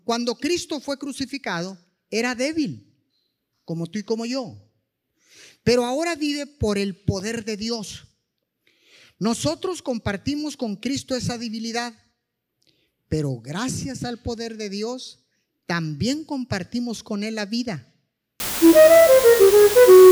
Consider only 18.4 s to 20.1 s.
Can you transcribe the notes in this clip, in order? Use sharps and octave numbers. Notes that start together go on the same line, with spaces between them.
E4
D#5
E5
C5
A#4
G4
G#4
B4
F#4